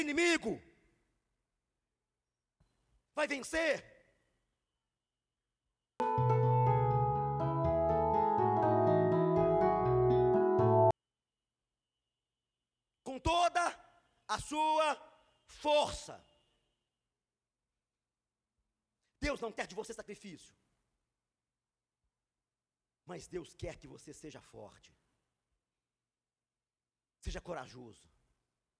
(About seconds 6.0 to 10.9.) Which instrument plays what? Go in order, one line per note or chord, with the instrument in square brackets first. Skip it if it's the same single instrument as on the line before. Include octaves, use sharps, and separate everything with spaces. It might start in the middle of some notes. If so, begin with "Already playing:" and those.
Already playing: [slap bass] B3 [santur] A4 B4
[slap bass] B2
[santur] A4
[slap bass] B2
[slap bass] C#2 [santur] G#4
[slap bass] C#2
C#2
[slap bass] C#3 [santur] E4
[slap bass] D#2 [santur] G#4
[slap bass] D#2 [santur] A4
[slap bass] G#3 [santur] G#4
[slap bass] A2 [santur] F#4
[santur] E4
[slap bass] A2 [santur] D#4
[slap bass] E3 [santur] D#4
[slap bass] E3 [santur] E4
[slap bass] G#1 [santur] G#4
[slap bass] F#3 [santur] F#4
[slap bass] B1
B3
[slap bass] G#3 [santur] E4
[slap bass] A2 [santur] A3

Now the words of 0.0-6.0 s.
inimigo. Vai vencer.